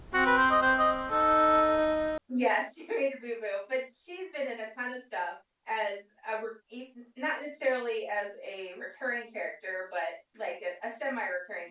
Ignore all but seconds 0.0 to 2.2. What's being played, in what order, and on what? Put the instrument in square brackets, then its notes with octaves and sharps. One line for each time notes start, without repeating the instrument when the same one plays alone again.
[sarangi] C4 [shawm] F#4
[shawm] B4
C5
D#5
[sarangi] C4 [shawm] C5
[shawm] D#5
[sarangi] D#4 [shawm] A4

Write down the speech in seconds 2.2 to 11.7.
Yes she made a boo-boo but she's been in a ton of stuff as a not necessarily as a recurring character, but like a, a semi-recurring